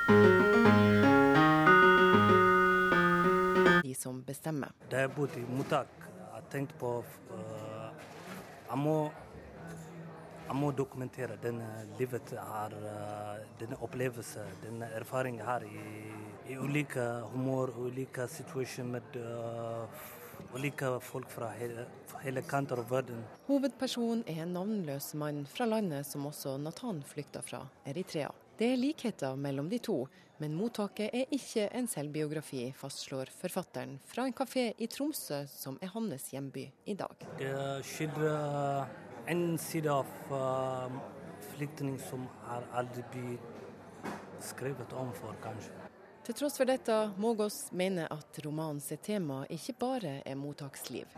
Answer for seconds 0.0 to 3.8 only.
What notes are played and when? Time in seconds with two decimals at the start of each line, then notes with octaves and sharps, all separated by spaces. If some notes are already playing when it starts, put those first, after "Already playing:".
Already playing: F6 A#6
0.08 G#2 G#3
0.24 F#3
0.39 G#3
0.53 A#3
0.65 G#2 G#3
1.03 C#3 C#4
1.34 D#3 D#4
1.66 F#3 D#6 F#6 C7
1.82 F#3
1.97 F#3
2.13 G#2 G#3
2.29 F#3
2.92 F3
3.24 F#3
3.55 F#3
3.66 F3